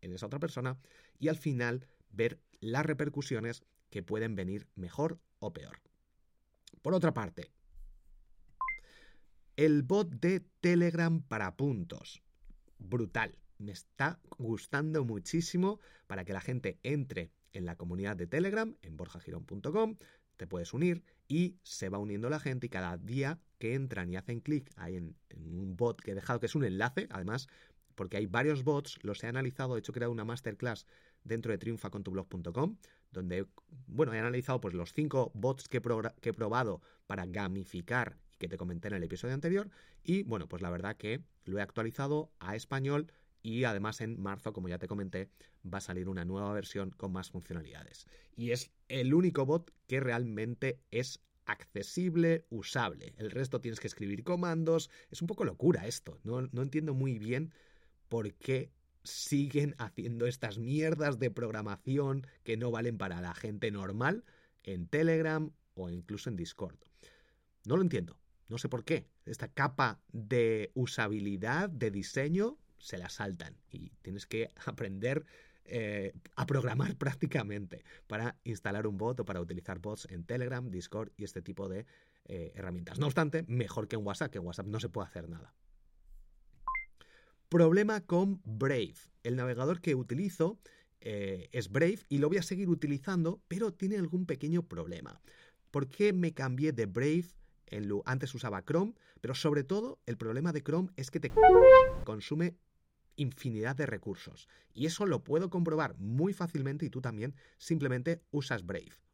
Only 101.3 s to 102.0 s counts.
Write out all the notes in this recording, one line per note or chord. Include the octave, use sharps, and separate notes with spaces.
A4
F#5
F#4
A#4
C5